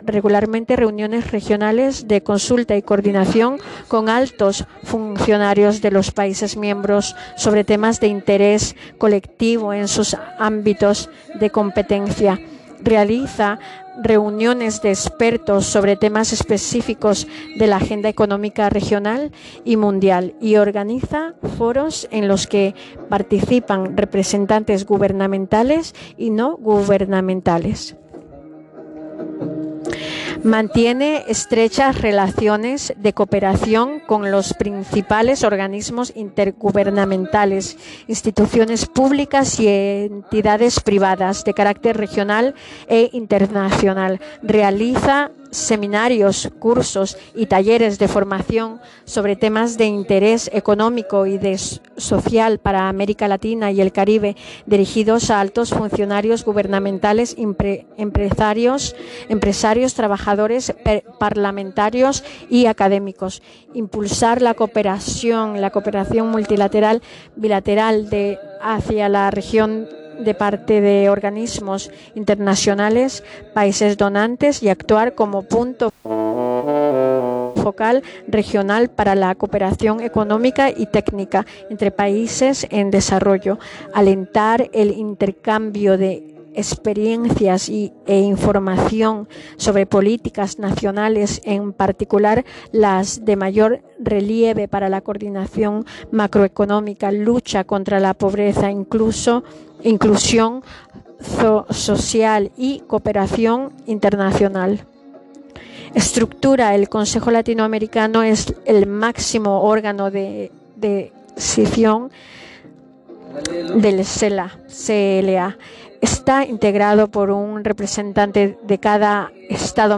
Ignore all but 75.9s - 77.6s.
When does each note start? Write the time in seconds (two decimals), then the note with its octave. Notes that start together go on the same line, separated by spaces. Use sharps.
76.05 A2
76.33 B2
76.63 D3
76.91 C3
77.20 B2